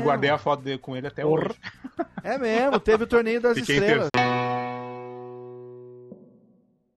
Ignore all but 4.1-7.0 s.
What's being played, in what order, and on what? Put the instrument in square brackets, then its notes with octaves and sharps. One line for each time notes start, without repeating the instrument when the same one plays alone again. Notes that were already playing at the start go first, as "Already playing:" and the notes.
[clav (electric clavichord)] B2 F#4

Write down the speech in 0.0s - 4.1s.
guardei a foto dele com ele até hoje. É mesmo, teve o torneio das Fiquei em estrelas.